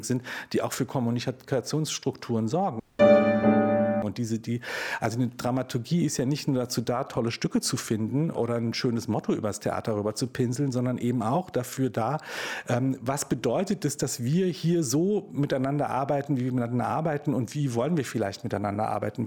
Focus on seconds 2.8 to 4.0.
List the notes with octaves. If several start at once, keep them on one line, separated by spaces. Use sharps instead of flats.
A2 G#3 D4 D5
A2 G#3 D4